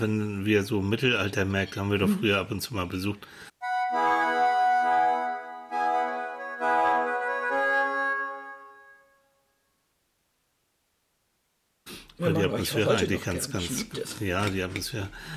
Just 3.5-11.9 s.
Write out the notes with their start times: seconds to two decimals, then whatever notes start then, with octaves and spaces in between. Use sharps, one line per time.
3.62 F#5 B5
3.92 B3 E4 G#4 B5
4.06 C#6
4.20 F#5 B5
4.82 B3 E4 G#4
5.71 B3 E4 G#4 E5 G#5
5.93 F#5 B5
6.06 C#5
6.15 B4
6.38 C#5
6.60 B3 E4 G#4 B4 E5
6.78 E5
6.83 C#5
7.05 B4
7.20 B4
7.27 C#5
7.42 B4
7.50 C#4 G#4 C#5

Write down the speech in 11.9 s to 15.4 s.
Ja, die Atmosphäre eigentlich ganz, ganz, das. ja, die Atmosphäre.